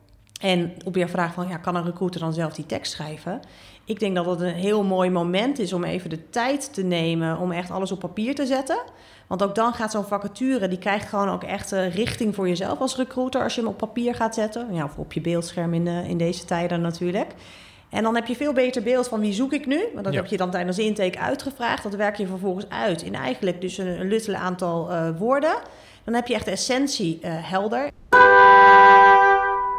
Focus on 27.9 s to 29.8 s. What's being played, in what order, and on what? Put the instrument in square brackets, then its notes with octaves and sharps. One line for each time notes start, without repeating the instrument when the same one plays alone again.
[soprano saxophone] G4 [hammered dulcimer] B4